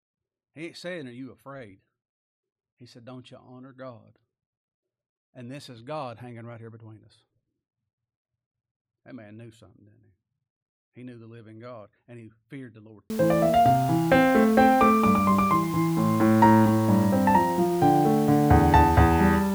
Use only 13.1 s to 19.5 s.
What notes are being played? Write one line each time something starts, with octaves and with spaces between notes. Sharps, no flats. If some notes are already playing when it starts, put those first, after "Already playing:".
Already playing: A3
E3 C5
D5
A#3 E5
F5
C3 F5
E3
C4
A3
C4 G5
A3 D6
G2 D6
D6
G3 C6
D6
E3 C6
E3
A2
A2
A2 A#5
A2
G2
C4
A5
F3 A#5
F3
D3 G5
A3
D3
E2
E2 A5
E2
G3